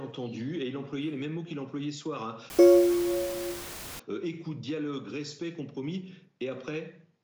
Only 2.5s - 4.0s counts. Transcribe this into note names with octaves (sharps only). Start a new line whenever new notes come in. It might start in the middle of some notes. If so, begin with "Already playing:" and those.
F4 C#5